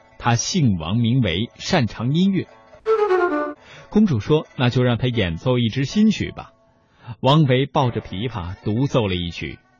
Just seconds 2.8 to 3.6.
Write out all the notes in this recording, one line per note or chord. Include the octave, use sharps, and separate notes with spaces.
A4
G#4
F#4
F4
D4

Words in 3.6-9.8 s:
公主说：“那就让他演奏一支新曲吧。”王维抱着琵琶独奏了一曲，